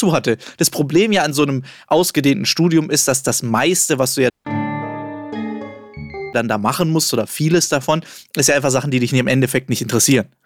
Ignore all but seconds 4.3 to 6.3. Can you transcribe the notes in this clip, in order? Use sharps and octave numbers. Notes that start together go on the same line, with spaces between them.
A2 D3 G3 D4
A#4 D#5 G#5
A3 G#4 G#5 A#6
G#4 C#5
D2 C#7
G4 C7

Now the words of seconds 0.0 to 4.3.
zu hatte. Das Problem ja an so einem ausgedehnten Studium ist, dass das meiste, was du ja